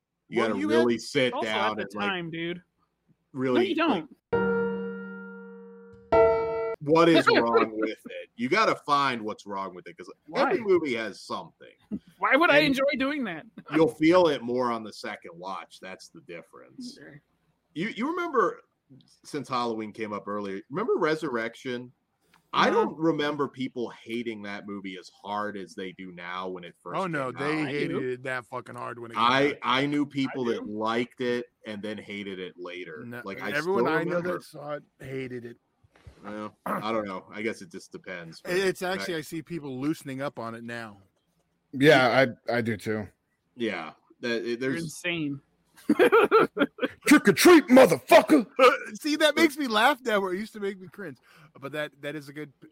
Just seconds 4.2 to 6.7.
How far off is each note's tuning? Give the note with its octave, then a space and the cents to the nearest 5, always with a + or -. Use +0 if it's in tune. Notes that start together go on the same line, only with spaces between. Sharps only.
G3 -35 A#4 +0
A#4 -45 E5 +0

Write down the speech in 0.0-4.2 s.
you Well, gotta you had- really sit also down at the and like time, dude. Really No, you don't.